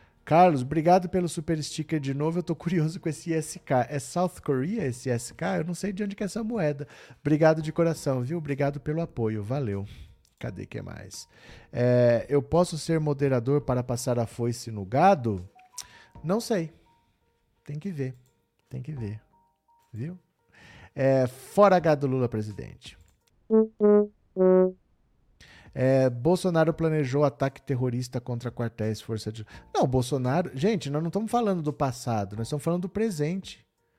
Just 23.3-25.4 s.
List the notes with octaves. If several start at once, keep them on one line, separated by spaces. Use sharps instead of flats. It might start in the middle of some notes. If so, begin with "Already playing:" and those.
A3
G#3
F#3